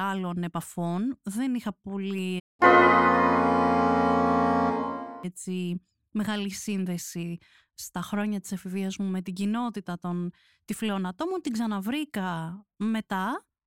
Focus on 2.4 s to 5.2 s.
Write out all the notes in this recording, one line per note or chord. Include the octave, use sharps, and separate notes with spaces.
F2 A#3 C#4 F4 B4 D#5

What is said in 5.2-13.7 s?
έτσι μεγάλη σύνδεση στα χρόνια της εφηβείας μου με την κοινότητα των τυφλών ατόμων. Την ξαναβρήκα μετά,